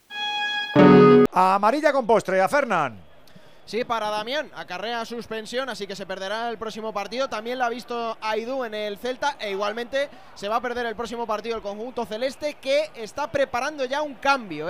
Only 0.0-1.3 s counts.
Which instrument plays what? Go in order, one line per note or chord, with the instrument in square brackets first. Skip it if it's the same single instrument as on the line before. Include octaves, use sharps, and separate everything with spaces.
[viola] G#5
[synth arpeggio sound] D3 F#3 [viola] B3 G#4